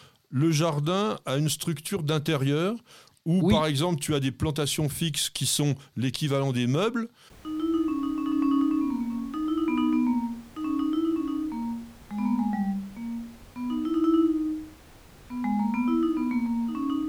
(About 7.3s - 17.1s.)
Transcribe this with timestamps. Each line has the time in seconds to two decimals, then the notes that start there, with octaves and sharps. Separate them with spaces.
7.45 D#4
7.60 E4
7.74 D#4
7.88 C#4
8.03 D#4
8.18 C#4
8.26 D#4
8.32 C#4
8.42 C#4
8.51 D#4
8.61 D#4
8.71 C#4
8.81 B3
8.90 A#3
9.01 A#3
9.10 C#4
9.34 D#4
9.48 E4
9.58 D#4
9.68 B3
9.77 D#4
9.93 B3
10.07 A#3
10.57 D#4
10.64 C#4
10.79 D#4
10.93 E4
11.05 D#4
11.16 C#4
11.27 D#4
11.52 A#3
12.11 G#3
12.18 B3
12.25 A#3
12.39 G#3
12.53 G3
12.97 A#3
13.56 B3
13.70 D#4
13.85 E4
13.94 D#4
14.04 E4
14.14 D#4
15.30 B3
15.44 G#3
15.59 A#3
15.74 B3
15.88 E4
16.03 D#4
16.17 B3
16.31 A#3
16.46 A#3
16.69 D#4
16.75 C#4
16.90 D#4